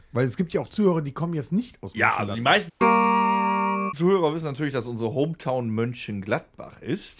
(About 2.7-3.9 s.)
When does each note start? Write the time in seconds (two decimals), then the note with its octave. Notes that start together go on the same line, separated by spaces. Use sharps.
2.81 G3 A#3 A#5 C#6 D6 D7